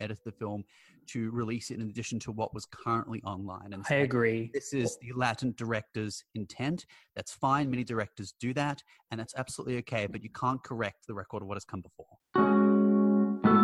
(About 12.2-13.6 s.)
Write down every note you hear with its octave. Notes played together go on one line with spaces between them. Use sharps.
G#3 C#4 F#4
A2 G#3 B3 F#4 A4